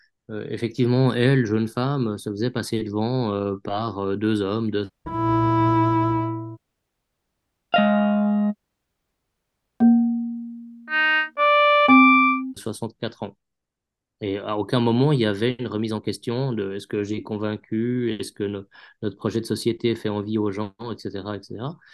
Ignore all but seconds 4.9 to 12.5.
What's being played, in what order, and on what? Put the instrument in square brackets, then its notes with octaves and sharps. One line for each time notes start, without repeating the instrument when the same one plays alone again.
[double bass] A#2 E4
[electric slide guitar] G#3 D#5 F5
[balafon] A#3
[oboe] D#4
D5
[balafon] C4 [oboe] D6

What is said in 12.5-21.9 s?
64 ans. Et à aucun moment, il y avait une remise en question de est-ce que j'ai convaincu, est-ce que no- notre projet de société fait envie aux gens, etc., etc.